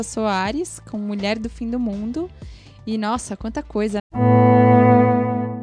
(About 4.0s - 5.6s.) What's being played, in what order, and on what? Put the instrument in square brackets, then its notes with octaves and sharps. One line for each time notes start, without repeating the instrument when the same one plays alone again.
[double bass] A2 B3